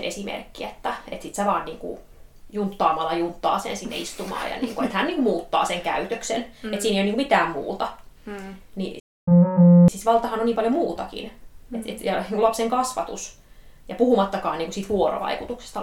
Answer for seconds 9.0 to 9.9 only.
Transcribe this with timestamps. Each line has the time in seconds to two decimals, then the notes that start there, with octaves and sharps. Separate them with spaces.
9.27 F3
9.42 F#3
9.57 F3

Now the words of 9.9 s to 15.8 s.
siis valtahan on niin paljon muutakin. Mm. Et, et, ja niin kuin lapsen kasvatus. Ja puhumattakaan niin kuin siitä vuorovaikutuksesta